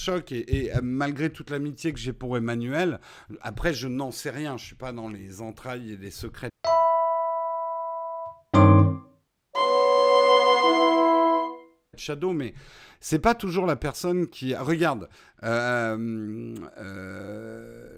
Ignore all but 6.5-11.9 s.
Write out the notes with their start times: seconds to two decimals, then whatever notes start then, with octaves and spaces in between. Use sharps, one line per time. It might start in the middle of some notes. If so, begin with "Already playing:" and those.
6.65 E5 B5
8.54 G2 D#3 C4 C#5 C6 D6
9.56 B3 C#5 C6
10.64 E4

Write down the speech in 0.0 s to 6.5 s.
choc, et, euh, malgré toute l'amitié que j'ai pour Emmanuel, après, je n'en sais rien, je suis pas dans les entrailles et les secrets